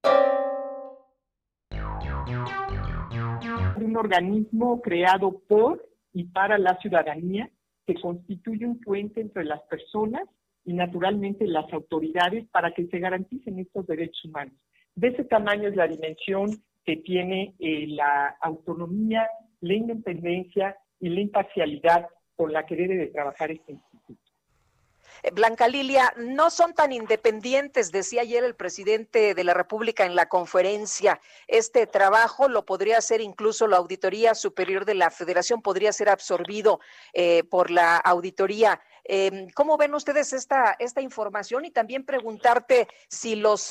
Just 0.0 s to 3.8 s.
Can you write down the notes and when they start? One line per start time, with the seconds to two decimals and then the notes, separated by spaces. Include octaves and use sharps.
0.04 C4 C#4 D5 E5
1.72 G#1
2.01 C#2
2.27 B2
2.46 G4
2.69 G1
2.84 E1
3.11 A#2
3.41 A#3
3.56 F#2